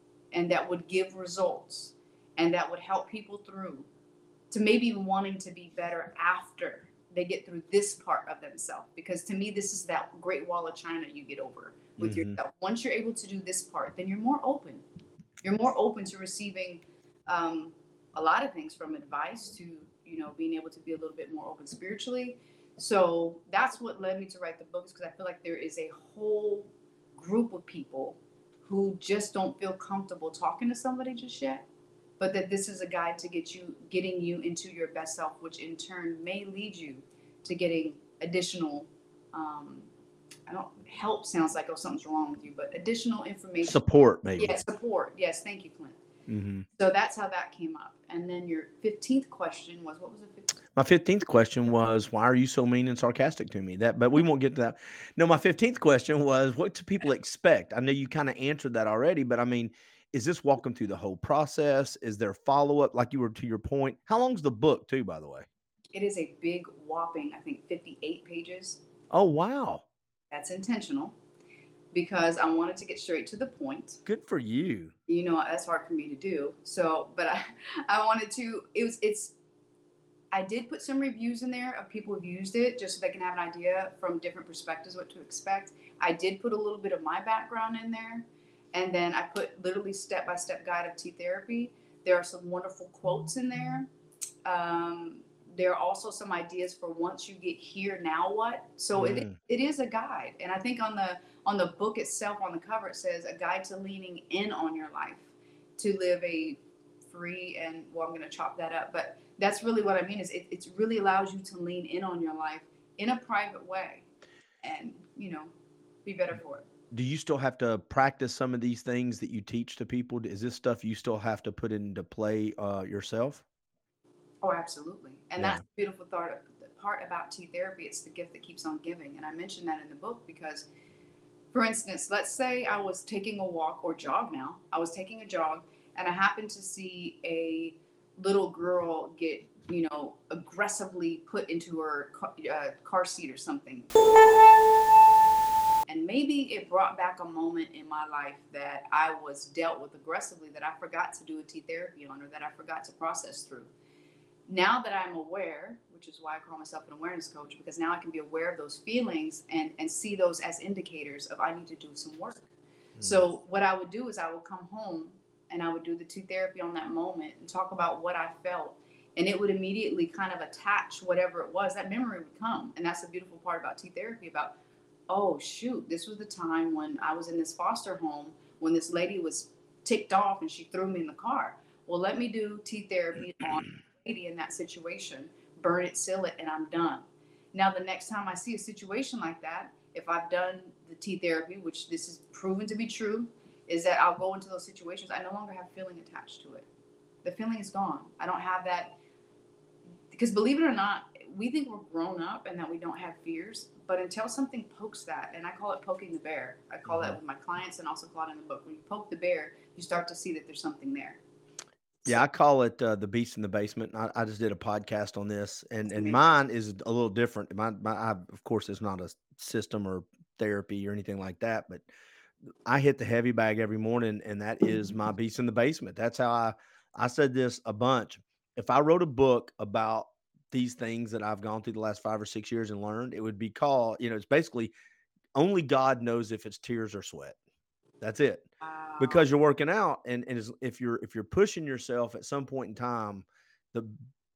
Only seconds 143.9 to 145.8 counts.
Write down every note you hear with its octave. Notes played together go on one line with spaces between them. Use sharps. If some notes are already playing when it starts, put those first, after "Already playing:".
A4
A5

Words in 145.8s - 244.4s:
And maybe it brought back a moment in my life that i was dealt with aggressively that i forgot to do a t therapy on or that i forgot to process through. Now that i'm aware which is why i call myself an awareness coach because now i can be aware of those feelings and and see those as indicators of i need to do some work so mm-hmm. what i would do is i would come home and i would do the t therapy on that moment and talk about what i felt. And it would immediately kind of attach whatever it was. That memory would come. And that's the beautiful part about t therapy about oh shoot this was the time when i was in this foster home when this lady was ticked off and she threw me in the car. Well let me do t therapy on lady in that situation burn it seal it and i'm done. Now the next time i see a situation like that if i've done the t therapy which this is proven to be true is that i'll go into those situations i no longer have feeling attached to it the feeling is gone i don't have that because believe it or not, we think we're grown up and that we don't have fears, but until something pokes that, and I call it poking the bear. I call mm-hmm. that with my clients and also call it in the book. When you poke the bear, you start to see that there's something there. Yeah, I call it uh, the beast in the basement. I, I, just did a podcast on this, and and mine is a little different. My, my I, of course, it's not a system or therapy or anything like that, but I hit the heavy bag every morning, and that is my beast in the basement. That's how I I said this a bunch. If I wrote a book about these things that I've gone through the last five or six years and learned, it would be called, you know, it's basically only God knows if it's tears or sweat. That's it. Wow. Because you're working out and, and if you're if you're pushing yourself at some point in time, the